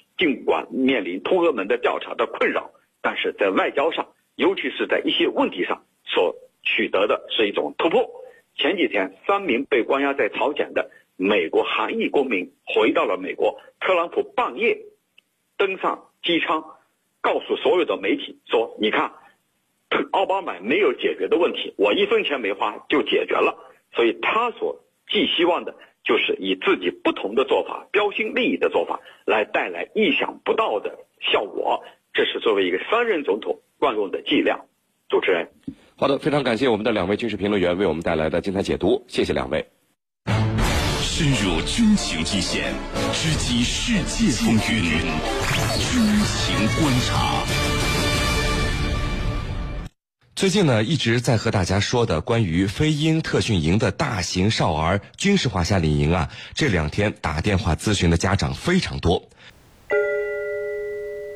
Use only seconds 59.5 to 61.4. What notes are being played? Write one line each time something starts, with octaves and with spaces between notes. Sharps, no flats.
G#4 D5 B6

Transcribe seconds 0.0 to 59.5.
尽管面临通俄门的调查的困扰，但是在外交上。尤其是在一些问题上所取得的是一种突破。前几天，三名被关押在朝鲜的美国韩裔公民回到了美国。特朗普半夜登上机舱，告诉所有的媒体说：“你看，奥巴马没有解决的问题，我一分钱没花就解决了。”所以，他所寄希望的就是以自己不同的做法、标新立异的做法，来带来意想不到的效果。这是作为一个三任总统。惯用的伎俩，主持人，好的，非常感谢我们的两位军事评论员为我们带来的精彩解读，谢谢两位。深入军情一线，直击世界风云，军情观察。最近呢，一直在和大家说的关于飞鹰特训营的大型少儿军事化夏令营啊，这两天打电话咨询的家长非常多。